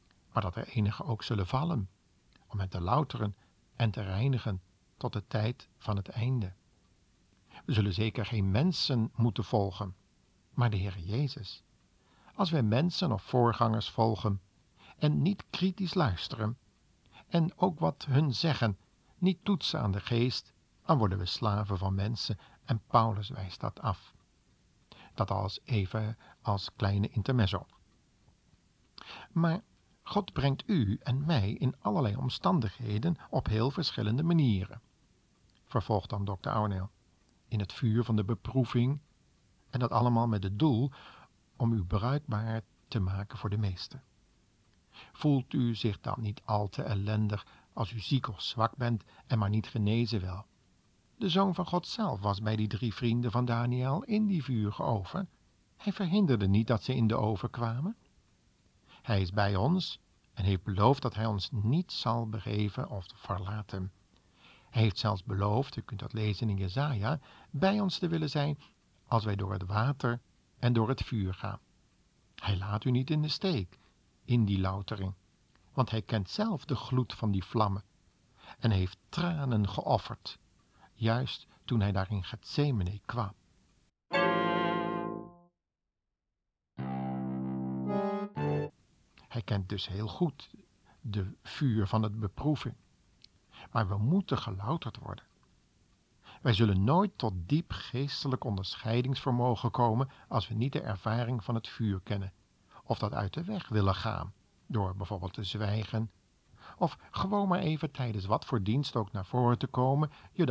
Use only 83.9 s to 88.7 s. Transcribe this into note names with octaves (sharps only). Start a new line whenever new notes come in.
A1 F3 G4 C#5 A5
C2
G3 G#3 G#4
D2 G2 D3 A5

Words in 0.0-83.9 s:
maar dat er enige ook zullen vallen, om hen te louteren en te reinigen tot de tijd van het einde. We zullen zeker geen mensen moeten volgen, maar de Heer Jezus. Als wij mensen of voorgangers volgen en niet kritisch luisteren en ook wat hun zeggen niet toetsen aan de geest, dan worden we slaven van mensen en Paulus wijst dat af. Dat als even als kleine intermezzo. Maar God brengt u en mij in allerlei omstandigheden op heel verschillende manieren. Vervolgt dan dokter Arneel. In het vuur van de beproeving en dat allemaal met het doel om u bruikbaar te maken voor de meesten. Voelt u zich dan niet al te ellendig als u ziek of zwak bent en maar niet genezen wil. De Zoon van God zelf was bij die drie vrienden van Daniel in die vuur Hij verhinderde niet dat ze in de oven kwamen. Hij is bij ons en heeft beloofd dat hij ons niet zal begeven of verlaten. Hij heeft zelfs beloofd, u kunt dat lezen in Jezaja, bij ons te willen zijn als wij door het water en door het vuur gaan. Hij laat u niet in de steek, in die loutering, want hij kent zelf de gloed van die vlammen en heeft tranen geofferd, juist toen hij daar in Gethsemane kwam.